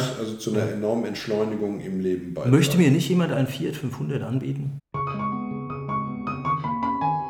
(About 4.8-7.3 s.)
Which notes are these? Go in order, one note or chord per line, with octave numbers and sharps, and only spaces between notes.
C#3 C#6
D#6
G#3
C#6
B3
C#3
C#3 D#6
G#3 C#6
B3
C#3 D#6
D#3 C#6
A#3 B5
C#4 B5
D#3 G#5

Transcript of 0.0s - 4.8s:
muss also zu einer enormen Entschleunigung im Leben beitragen. Möchte mir nicht jemand einen Fiat 500 anbieten?